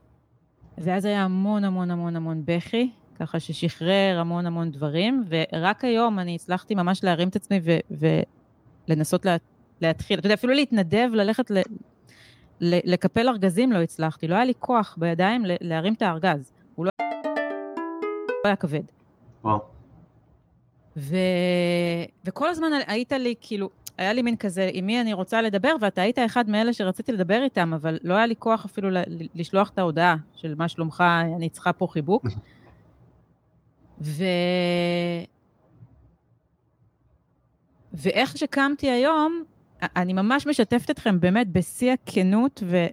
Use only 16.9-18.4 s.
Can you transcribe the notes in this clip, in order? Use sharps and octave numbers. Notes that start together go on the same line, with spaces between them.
D4 F5
E5
D4 D#5
D5 E5
G4
E4
G#4
B4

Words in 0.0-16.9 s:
ואז היה המון המון המון המון בכי, ככה ששחרר המון המון דברים, ורק היום אני הצלחתי ממש להרים את עצמי ו- ולנסות לה- להתחיל, אתה יודע, אפילו להתנדב, ללכת ל- ל- לקפל ארגזים לא הצלחתי, לא היה לי כוח בידיים להרים את הארגז, הוא לא